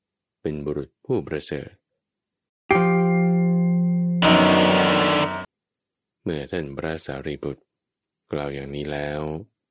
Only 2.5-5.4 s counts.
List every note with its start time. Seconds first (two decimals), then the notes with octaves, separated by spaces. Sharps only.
2.71 F3 G4 C7
4.23 F#2 D3 D#3 F#3 B3 D#4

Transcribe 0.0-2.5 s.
เป็นบุรุษผู้ประเสริฐ